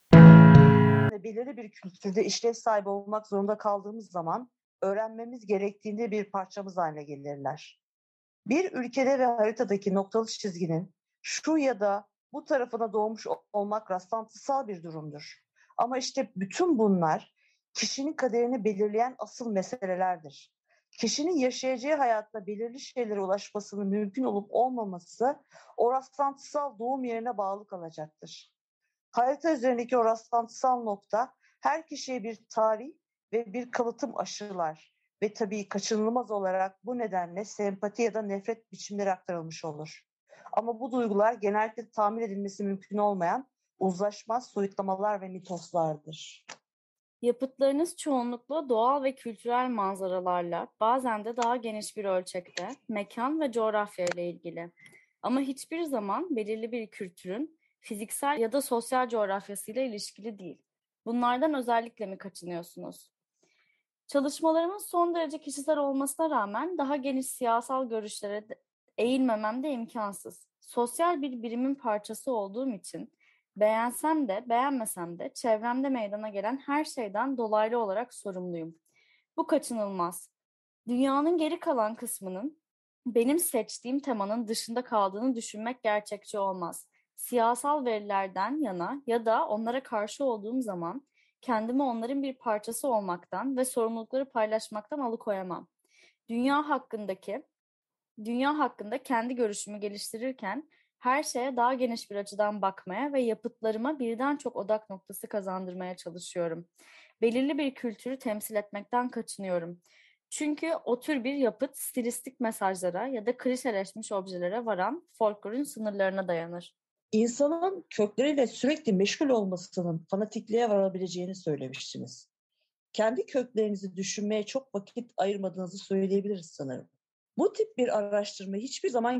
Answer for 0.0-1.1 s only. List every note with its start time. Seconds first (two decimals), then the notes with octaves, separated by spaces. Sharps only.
0.13 A2 C#3 E3
0.55 C#3